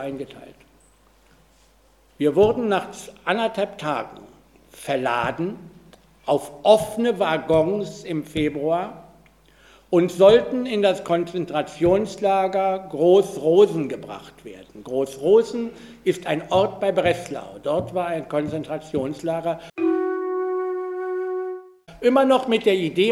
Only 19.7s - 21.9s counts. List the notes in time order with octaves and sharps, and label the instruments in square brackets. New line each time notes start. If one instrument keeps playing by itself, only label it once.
[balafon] E4 [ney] F#4